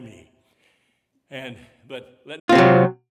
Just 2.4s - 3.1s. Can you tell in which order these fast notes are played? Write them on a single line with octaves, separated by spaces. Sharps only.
F4 C4 C3 F#3